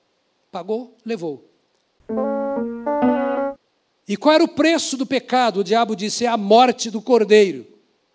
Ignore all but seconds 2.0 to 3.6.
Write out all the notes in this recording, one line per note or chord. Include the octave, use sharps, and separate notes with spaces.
A3
C4
C#4
A#3
D4
B3
D4
C#4
C#4